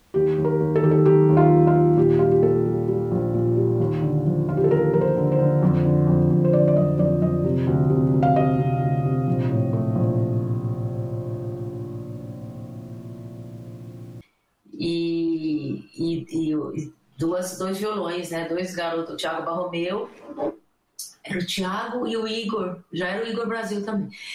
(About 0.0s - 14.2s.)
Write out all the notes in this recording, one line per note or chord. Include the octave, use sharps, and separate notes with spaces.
D#2 G4
D#2
A#4
D#2
A4
D#3 G4
A4
D#3 G4
D#2
F4
D#2
F4
D#2
A#2 G4
G3 F4
G4
A#2 A4
G3
G3
A#1
A#2
G3
D#2
D3
F3
D#2 F4
G4
A4
D#2 A#4
F3 A#4
C5
D3
C5
D3
F2
D3
F2
F2
C5
D3 D5
D5
F2 D#5
F2 D5
F2 D#5
C3
D2
C3
D2
F5
C3 D#5
C3
D2
C3
A#1
A2
A3
A#1